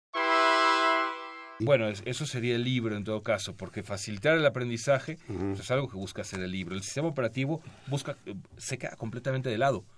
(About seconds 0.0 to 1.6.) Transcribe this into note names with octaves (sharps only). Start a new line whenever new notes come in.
E4 G4 B4 E5 C6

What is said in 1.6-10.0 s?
Bueno, eso sería el libro en todo caso, porque facilitar el aprendizaje pues, es algo que busca hacer el libro. El sistema operativo busca se queda completamente de lado.